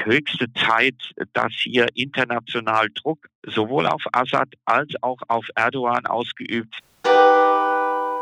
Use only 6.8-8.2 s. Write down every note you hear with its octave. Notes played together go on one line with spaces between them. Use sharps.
D#4 G4 B4 F#5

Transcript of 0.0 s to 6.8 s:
höchste Zeit, dass hier international Druck sowohl auf Assad als auch auf Erdogan ausgeübt